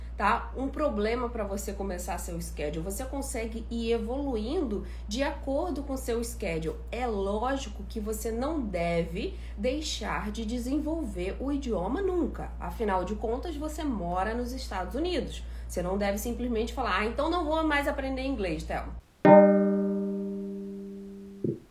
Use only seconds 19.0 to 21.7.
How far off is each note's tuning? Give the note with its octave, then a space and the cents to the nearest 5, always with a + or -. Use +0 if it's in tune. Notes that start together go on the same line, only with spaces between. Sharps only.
G3 +10 D#4 -35